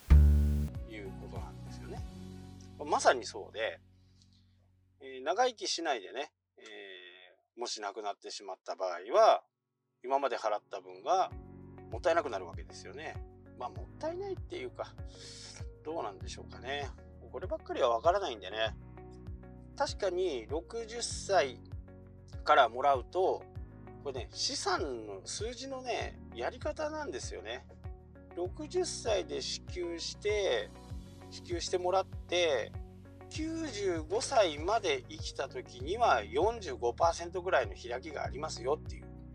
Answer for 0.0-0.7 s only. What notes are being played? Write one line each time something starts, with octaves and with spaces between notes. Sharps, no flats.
D2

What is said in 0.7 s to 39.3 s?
いうことなんですよね。まさにそうで、えー長生きしないでね、えーもし亡くなってしまった場合は、今まで払った分がもったいなくなるわけですよね。まあ、もったいないっていうか、どうなんでしょうかね。こればっかりはわからないんでね。確かに60歳 からもらうと、これね、資産の数字のね、やり方なんですよね。60歳で支給して、支給してもらって、95歳まで生きた時には45%ぐらいの開きがありますよっていう。